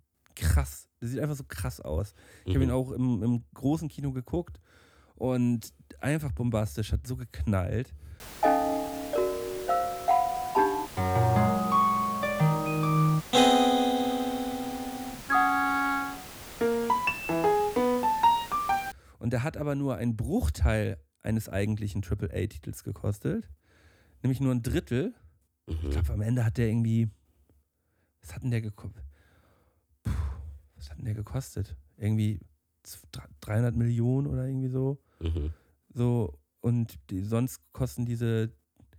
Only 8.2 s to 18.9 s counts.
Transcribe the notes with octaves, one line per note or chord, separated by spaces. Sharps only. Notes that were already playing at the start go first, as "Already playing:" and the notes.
C#4 D#4 A4 D#5 F5 G#5
F#4 A#4 D5
C5 F5 E6
F5 F#5 B5
D4 D#4 G4 A5 B5
F#2
A#2
G#3
C#6
D5
D#3
D#7
D6
B3 C4 G#4 D#5
C#4 F#5 D#6 G#6
A#3
B5
E7
E3
G#4
B3
A5
A#5
D6
G5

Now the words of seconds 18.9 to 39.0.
Und der hat aber nur einen Bruchteil eines eigentlichen AAA-Titels gekostet. Nämlich nur ein Drittel. Ich Mhm. glaube, am Ende hat der irgendwie. Was hat denn der gekostet? Was hat denn der gekostet? Irgendwie z- 300 Millionen oder irgendwie so. Mhm. So, und die, sonst kosten diese